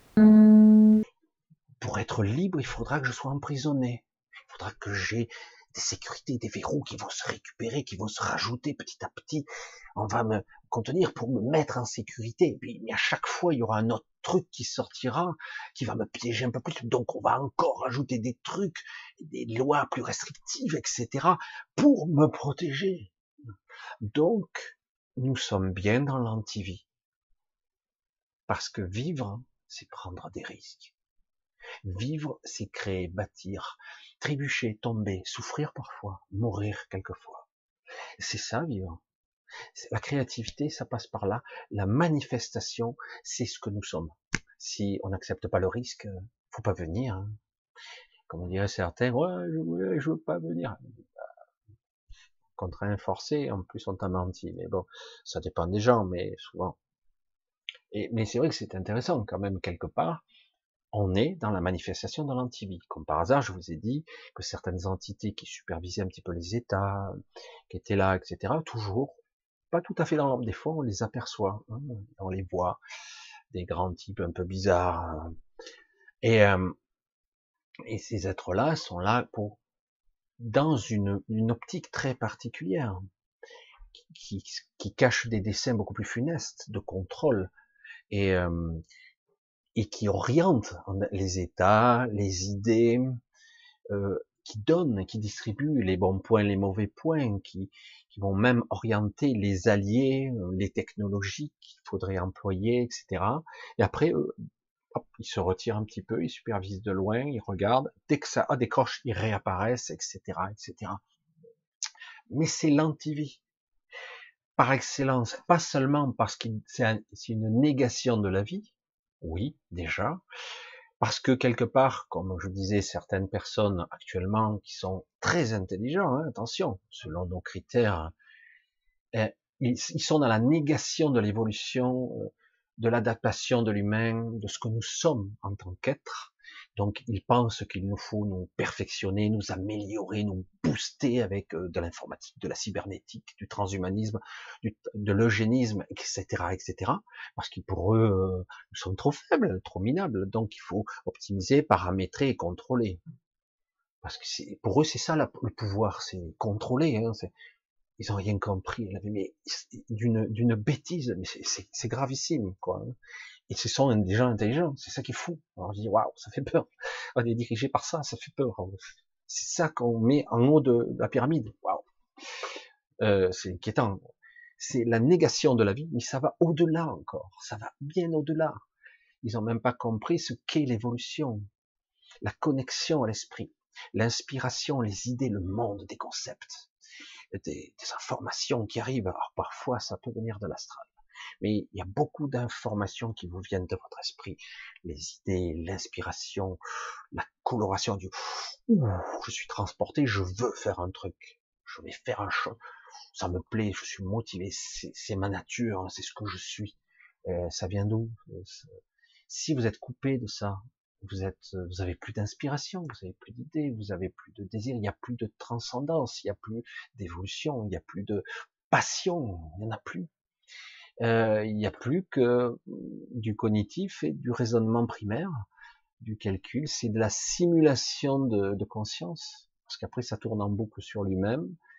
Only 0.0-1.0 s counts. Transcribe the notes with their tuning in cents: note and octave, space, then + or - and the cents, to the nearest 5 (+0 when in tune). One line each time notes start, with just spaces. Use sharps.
A3 -40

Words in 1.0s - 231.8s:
Pour être libre, il faudra que je sois emprisonné. Il faudra que j'ai des sécurités, des verrous qui vont se récupérer, qui vont se rajouter petit à petit. On va me contenir pour me mettre en sécurité. Et puis, à chaque fois, il y aura un autre truc qui sortira, qui va me piéger un peu plus. Donc, on va encore rajouter des trucs, des lois plus restrictives, etc., pour me protéger. Donc, nous sommes bien dans l'antivie. Parce que vivre, c'est prendre des risques. Vivre, c'est créer, bâtir, trébucher, tomber, souffrir parfois, mourir quelquefois. C'est ça, vivre. La créativité, ça passe par là. La manifestation, c'est ce que nous sommes. Si on n'accepte pas le risque, faut pas venir. Hein. Comme on dirait certains, ouais, je, je veux pas venir. Contraint, forcé, en plus on t'a menti. Mais bon, ça dépend des gens, mais souvent. Et, mais c'est vrai que c'est intéressant quand même quelque part on est dans la manifestation de l'antivie. Comme par hasard, je vous ai dit que certaines entités qui supervisaient un petit peu les États, qui étaient là, etc., toujours, pas tout à fait dans des fois, on les aperçoit, hein, on les voit, des grands types un peu bizarres. Hein. Et, euh, et ces êtres-là sont là pour, dans une, une optique très particulière, qui, qui, cache des dessins beaucoup plus funestes de contrôle. Et, euh, et qui oriente les États, les idées, euh, qui donne, qui distribue les bons points, les mauvais points, qui, qui vont même orienter les alliés, euh, les technologies qu'il faudrait employer, etc. Et après, euh, hop, ils se retirent un petit peu, ils supervisent de loin, ils regardent. Dès que ça a décroche, ils réapparaissent, etc., etc. Mais c'est l'antivie par excellence, pas seulement parce que c'est une négation de la vie, oui, déjà. Parce que quelque part, comme je disais, certaines personnes actuellement qui sont très intelligents, hein, attention, selon nos critères, eh, ils, sont dans la négation de l'évolution, euh, de l'adaptation de l'humain, de ce que nous sommes en tant qu'être. Donc ils pensent qu'il nous faut nous perfectionner, nous améliorer, nous booster avec euh, de l'informatique, de la cybernétique, du transhumanisme, du, de l'eugénisme, etc., etc. Parce que pour eux, euh, nous sommes trop faibles, trop minables. Donc il faut optimiser, paramétrer et contrôler. Parce que pour eux, c'est ça le pouvoir, c'est contrôler. Hein, ils ont rien compris. Mais d'une d'une bêtise, mais c'est gravissime, quoi. Et ce sont des gens intelligents, c'est ça qui est fou. Alors je dis waouh, ça fait peur. On est dirigé par ça, ça fait peur. C'est ça qu'on met en haut de la pyramide. Waouh, euh, c'est inquiétant. C'est la négation de la vie, mais ça va au-delà encore. Ça va bien au-delà. Ils ont même pas compris ce qu'est l'évolution, la connexion à l'esprit, l'inspiration, les idées, le monde des concepts, des, des informations qui arrivent. Alors parfois, ça peut venir de l'astral. Mais il y a beaucoup d'informations qui vous viennent de votre esprit, les idées, l'inspiration, la coloration du Ouh, je suis transporté, je veux faire un truc, je vais faire un chose, ça me plaît, je suis motivé, c'est ma nature, c'est ce que je suis. Euh, ça vient d'où? Si vous êtes coupé de ça, vous êtes, vous avez plus d'inspiration, vous avez plus d'idées, vous avez plus de désir, il n'y a plus de transcendance, il n'y a plus d'évolution, il n'y a plus de passion, il n'y en a plus euh, il n'y a plus que du cognitif et du raisonnement primaire, du calcul, c'est de la simulation de, de conscience, parce qu'après ça tourne en boucle sur lui-même,